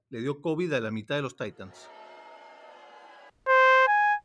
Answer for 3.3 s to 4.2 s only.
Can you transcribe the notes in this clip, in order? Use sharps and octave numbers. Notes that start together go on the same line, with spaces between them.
C5
G#5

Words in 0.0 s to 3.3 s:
le dio COVID a la mitad de los Titans.